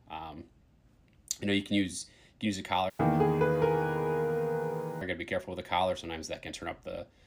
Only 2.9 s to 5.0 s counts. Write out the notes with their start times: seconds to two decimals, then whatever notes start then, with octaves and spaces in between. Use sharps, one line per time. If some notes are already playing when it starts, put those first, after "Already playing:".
2.99 E2 D#3 A#3
3.20 G#4
3.41 B4
3.62 A#4